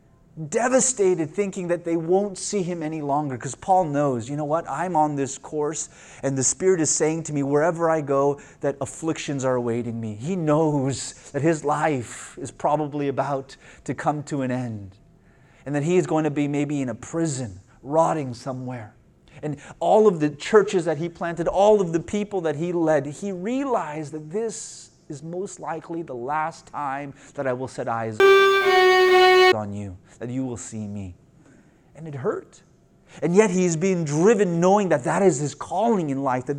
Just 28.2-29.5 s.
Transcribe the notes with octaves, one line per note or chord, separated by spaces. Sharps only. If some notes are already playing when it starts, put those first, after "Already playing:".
Already playing: G4
F#4
F#4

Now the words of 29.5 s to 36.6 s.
on you, that you will see me and it hurt. And yet he is being driven knowing that that is his calling in life, that